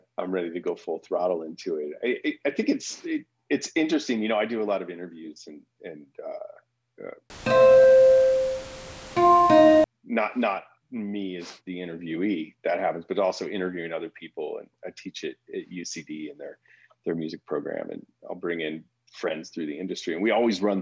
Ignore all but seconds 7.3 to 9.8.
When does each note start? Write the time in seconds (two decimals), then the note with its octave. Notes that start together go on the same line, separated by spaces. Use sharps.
7.46 C5 E5
9.16 F4
9.50 D#4